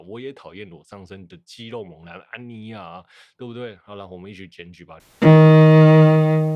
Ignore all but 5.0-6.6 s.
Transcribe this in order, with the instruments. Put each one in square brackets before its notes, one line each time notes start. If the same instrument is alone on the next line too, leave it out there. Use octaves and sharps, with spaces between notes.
[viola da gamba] D#3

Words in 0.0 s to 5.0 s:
我也讨厌裸上身的肌肉猛男安妮亚，对不对？好了，我们一起检举吧。